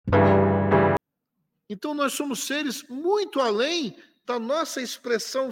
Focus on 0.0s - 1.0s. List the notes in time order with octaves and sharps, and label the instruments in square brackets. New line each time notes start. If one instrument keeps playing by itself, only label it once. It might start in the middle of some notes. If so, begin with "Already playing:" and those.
[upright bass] F#2
[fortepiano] D2 C#3 E3 G3 [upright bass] G2
[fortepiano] D2 C#3 E3 G3